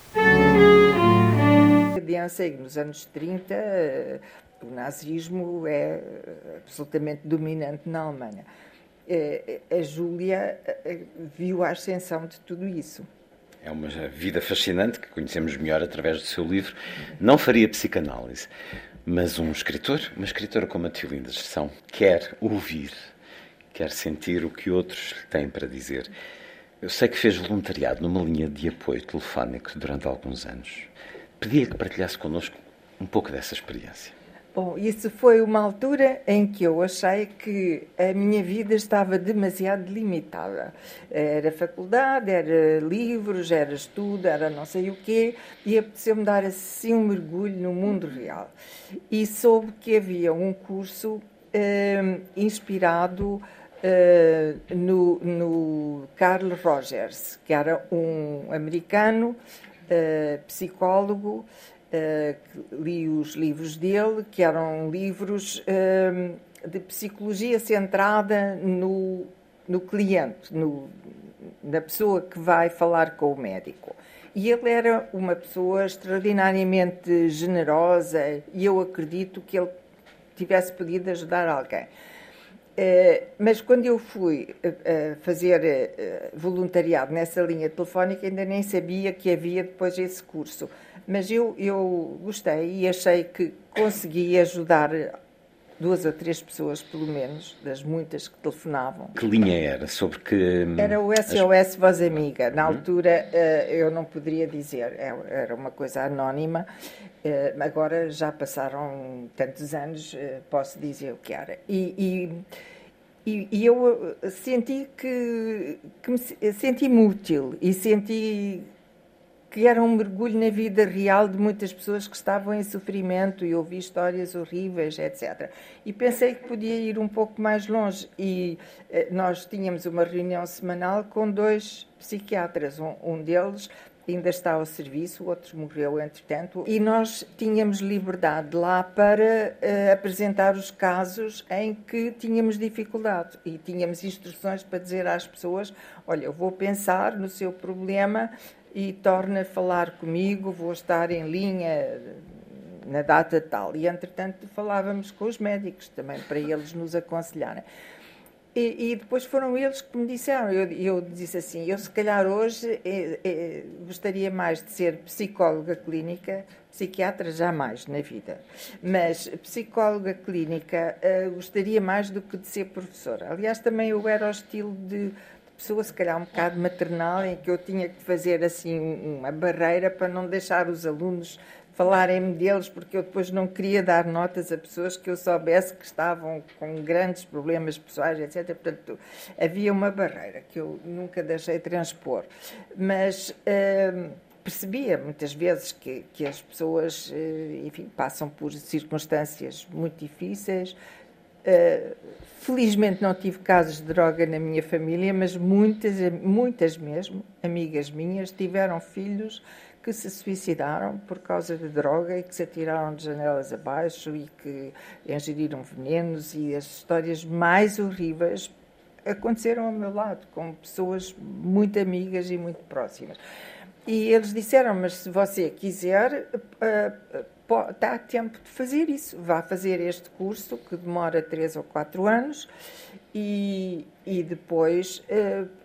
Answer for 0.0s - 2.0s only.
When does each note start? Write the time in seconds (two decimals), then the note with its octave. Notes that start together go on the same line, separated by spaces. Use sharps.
0.17 D2 C#3 F#3 A4
0.57 G#4
0.96 A2 F#3 A3 F4
1.36 D4